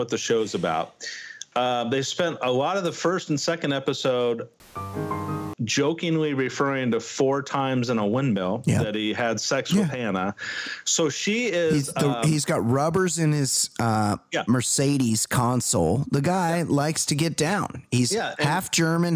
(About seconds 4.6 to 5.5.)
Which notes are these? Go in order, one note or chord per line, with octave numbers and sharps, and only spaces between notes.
G2 D6
D#3 G#3
G2 C6
D#3 G#3 D#6